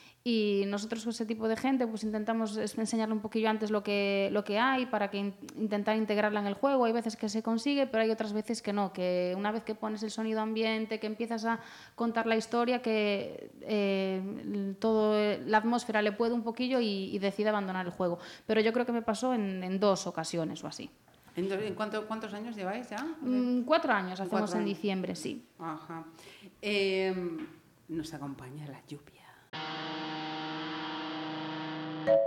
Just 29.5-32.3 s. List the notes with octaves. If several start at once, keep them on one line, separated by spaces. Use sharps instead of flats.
D#3 E3
C#5 E5